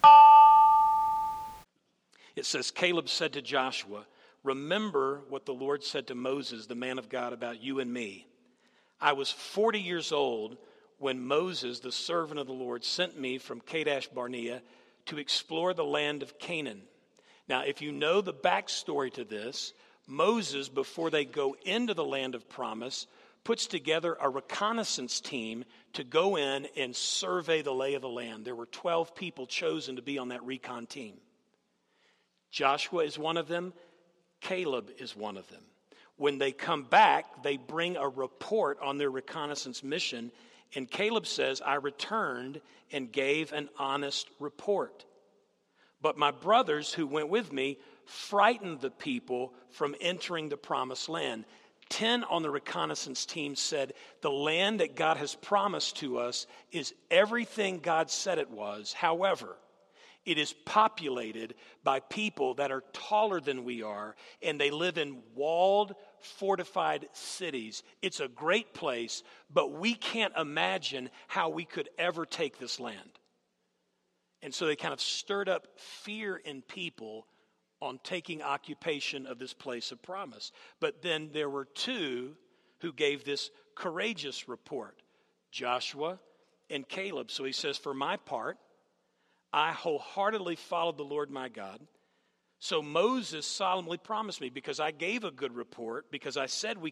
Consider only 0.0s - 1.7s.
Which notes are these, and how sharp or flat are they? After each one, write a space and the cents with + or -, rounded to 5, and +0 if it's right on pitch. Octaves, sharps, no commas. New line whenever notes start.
A5 +0 D6 +20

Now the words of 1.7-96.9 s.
It says, Caleb said to Joshua, Remember what the Lord said to Moses, the man of God, about you and me. I was 40 years old when Moses, the servant of the Lord, sent me from Kadesh Barnea to explore the land of Canaan. Now, if you know the backstory to this, Moses, before they go into the land of promise, puts together a reconnaissance team to go in and survey the lay of the land. There were 12 people chosen to be on that recon team. Joshua is one of them, Caleb is one of them. When they come back, they bring a report on their reconnaissance mission, and Caleb says, I returned and gave an honest report. But my brothers who went with me frightened the people from entering the promised land. Ten on the reconnaissance team said, The land that God has promised to us is everything God said it was. However, it is populated by people that are taller than we are, and they live in walled, fortified cities. It's a great place, but we can't imagine how we could ever take this land. And so they kind of stirred up fear in people on taking occupation of this place of promise. But then there were two who gave this courageous report Joshua and Caleb. So he says, For my part, I wholeheartedly followed the Lord my God. So Moses solemnly promised me, because I gave a good report, because I said we